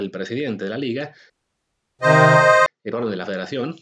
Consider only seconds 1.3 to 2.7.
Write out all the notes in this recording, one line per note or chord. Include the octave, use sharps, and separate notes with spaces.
C3 D#3 C5 D#5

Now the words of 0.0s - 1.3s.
el presidente de la liga,